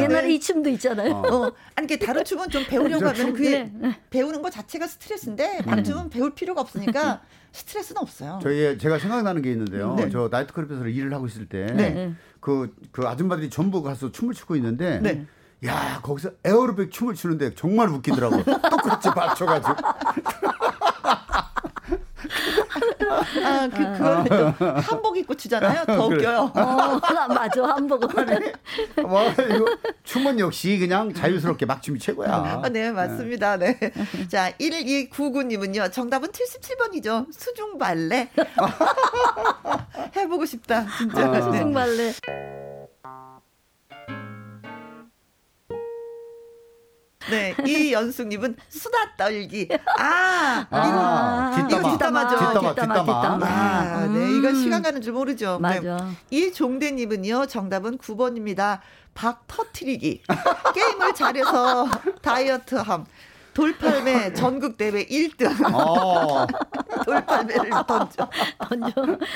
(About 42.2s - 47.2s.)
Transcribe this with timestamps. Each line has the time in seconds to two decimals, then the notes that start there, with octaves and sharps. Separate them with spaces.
42.23 C#2 B4
43.05 C3
43.90 D3 F5
44.08 A2 G#3 C4 C#4
44.64 D#3 A3 A#3 C#4
45.70 A#4 G#5